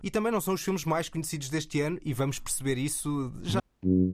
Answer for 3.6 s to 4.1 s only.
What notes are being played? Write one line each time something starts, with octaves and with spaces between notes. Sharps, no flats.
F#2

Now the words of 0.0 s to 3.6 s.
E também não são os filmes mais conhecidos deste ano e vamos perceber isso já